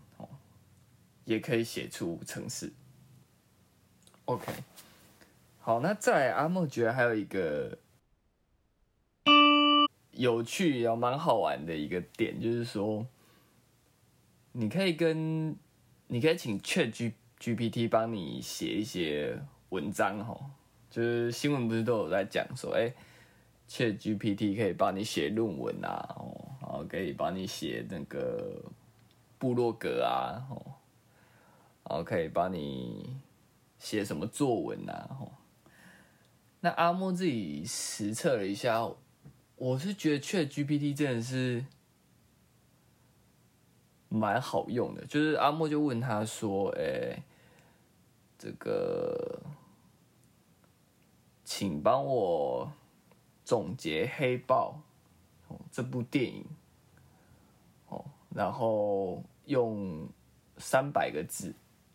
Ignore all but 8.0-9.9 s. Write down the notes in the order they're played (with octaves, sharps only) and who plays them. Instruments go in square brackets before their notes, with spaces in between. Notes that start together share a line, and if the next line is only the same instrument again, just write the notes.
[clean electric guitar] D4 [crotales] D6 F#7